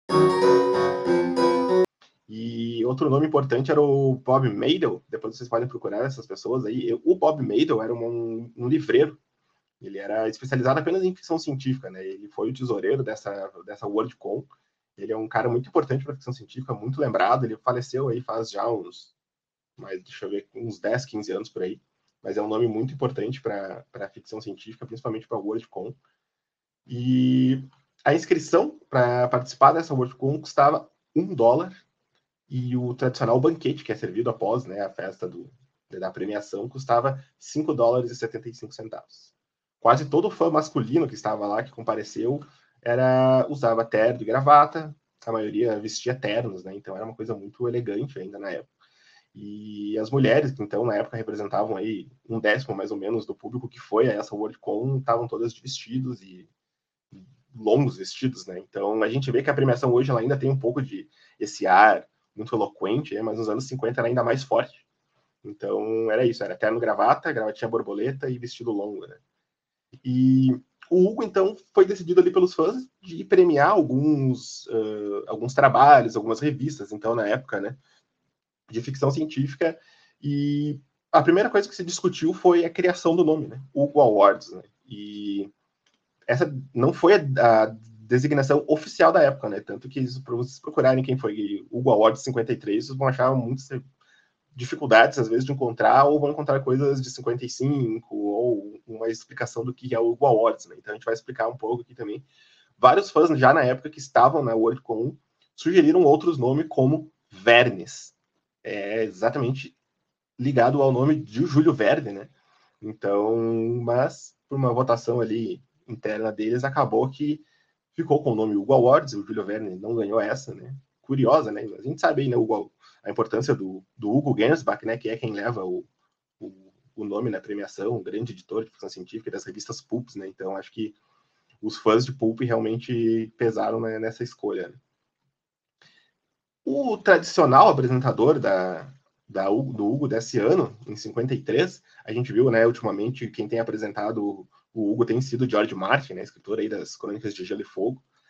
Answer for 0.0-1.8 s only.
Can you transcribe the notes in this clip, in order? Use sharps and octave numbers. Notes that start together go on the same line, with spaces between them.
F#2 D#3 F#3 C#5
A#4
F#2 C#3 F#3 B4
F#2 C#3 F#3
F2 F3
F2 F3 B4
F#3